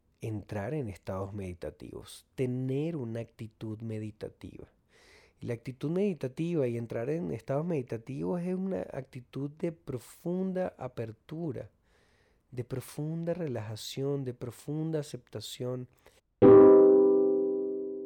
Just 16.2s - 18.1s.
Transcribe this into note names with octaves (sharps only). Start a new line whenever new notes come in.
C4 D#4 G4 B4